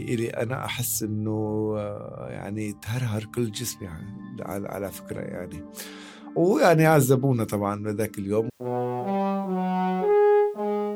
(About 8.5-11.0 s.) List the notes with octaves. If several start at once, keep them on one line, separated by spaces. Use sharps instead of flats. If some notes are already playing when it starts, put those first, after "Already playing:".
B2
G3
F#3
G#4
G#3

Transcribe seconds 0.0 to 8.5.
إلي أنا أحس إنه آه، يعني تهرهر كل جسمي يعني على فكرة يعني. ويعني عذبونا طبعا ذاك اليوم